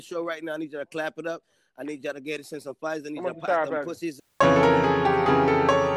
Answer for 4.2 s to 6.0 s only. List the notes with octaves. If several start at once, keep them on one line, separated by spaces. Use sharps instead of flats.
F2 C#3 E3 C#5
A4
A#4
G#4
G4
F2 C#3 E3 G#4
A4
C#5